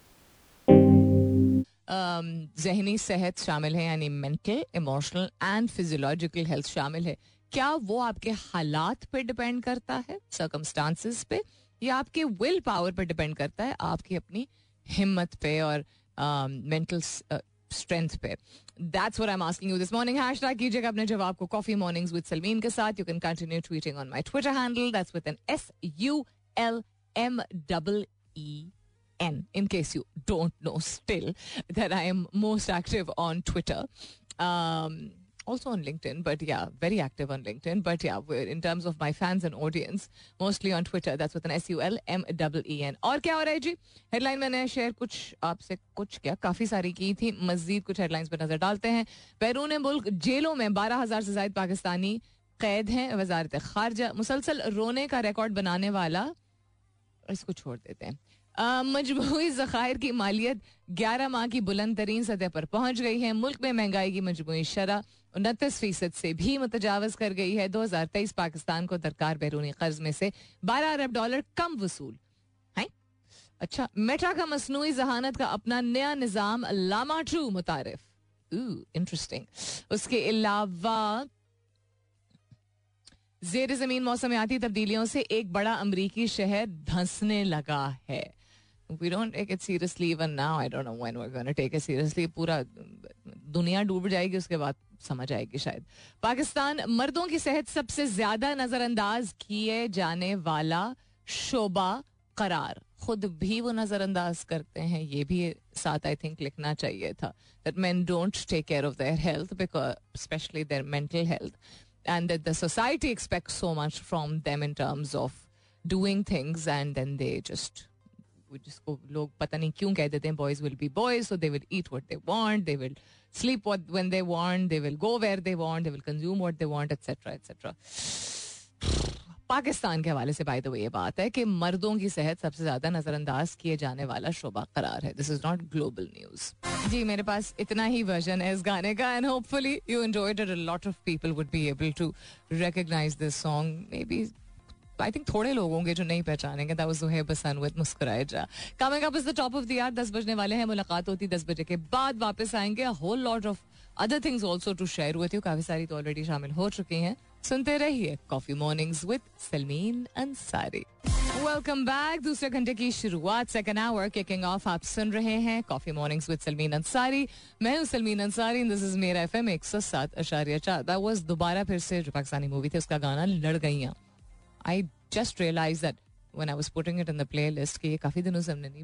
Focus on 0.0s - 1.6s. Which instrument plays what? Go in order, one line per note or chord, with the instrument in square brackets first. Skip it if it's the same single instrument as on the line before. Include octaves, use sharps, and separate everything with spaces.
[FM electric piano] G2 D#3 G3 C4